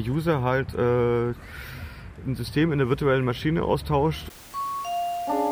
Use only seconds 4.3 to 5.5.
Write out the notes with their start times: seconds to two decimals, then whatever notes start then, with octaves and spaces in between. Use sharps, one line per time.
4.54 C#6
4.85 F5
5.27 C#4 D4 G#4